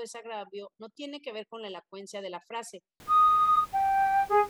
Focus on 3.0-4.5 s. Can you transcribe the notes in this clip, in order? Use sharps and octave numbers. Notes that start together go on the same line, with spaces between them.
D#6
G5
G#4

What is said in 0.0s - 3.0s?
de desagravio no tiene que ver con la elocuencia de la frase,